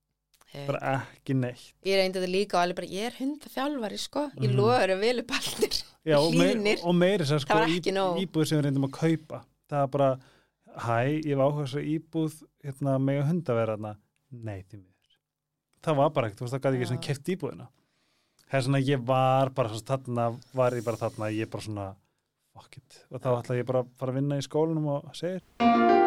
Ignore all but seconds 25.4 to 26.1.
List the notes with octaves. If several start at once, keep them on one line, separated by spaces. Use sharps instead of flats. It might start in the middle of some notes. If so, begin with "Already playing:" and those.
A#3
F4
G4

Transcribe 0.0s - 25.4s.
hey. bara ekki neitt. Ég reyndi þetta líka og alveg bara, ég er hundafjálfari sko, ég Mhm. loður að vilu ballir já, og, meir, og meiri sér sko nóg. íbúð sem við reyndum að kaupa. Það var bara, hæ, ég var svo íbúð hérna með að hunda vera þarna. Nei, því miður það var bara ekkert, þú veist, það gæti ekki svona keft íbúðina. Það er svona, ég var bara svona, þarna, var ég bara þarna, ég bara svona fuck it, og þá ætla ég bara að fara að vinna í skólanum og segja